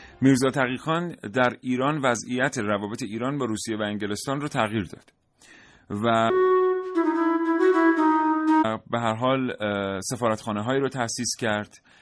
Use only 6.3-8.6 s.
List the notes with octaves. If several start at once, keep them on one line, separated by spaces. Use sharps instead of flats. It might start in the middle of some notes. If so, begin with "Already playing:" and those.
Already playing: F#4
E4
D#4
E4
E4
F#4
E4
D#4
D#4